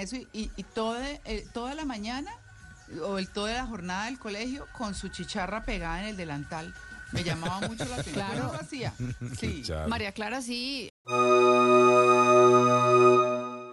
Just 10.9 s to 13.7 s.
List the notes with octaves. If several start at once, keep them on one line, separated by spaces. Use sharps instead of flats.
B2 D#6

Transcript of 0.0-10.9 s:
eso y, y- y toda, eh, toda la mañana o el, toda la jornada del colegio con su chicharra pegada en el delantal. Me llamaba mucho la atención. Claro. Hacía. Sí. María Clara, sí,